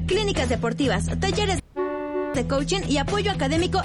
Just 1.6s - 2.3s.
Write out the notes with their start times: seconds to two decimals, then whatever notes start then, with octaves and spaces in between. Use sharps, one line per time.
1.76 D4 F#4
2.14 F#4